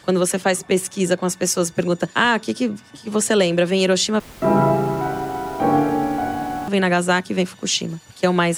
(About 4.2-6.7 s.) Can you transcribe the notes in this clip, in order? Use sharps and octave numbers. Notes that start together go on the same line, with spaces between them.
C#3 E3 G3 E5
F#5
D3 A#3 C#4 G5
F#5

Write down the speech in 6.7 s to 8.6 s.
vem Nagasaki, vem Fukushima, que é o mais